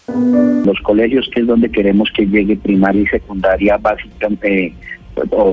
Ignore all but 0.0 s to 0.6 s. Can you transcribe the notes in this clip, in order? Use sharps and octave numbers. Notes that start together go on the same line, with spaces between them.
B3
D4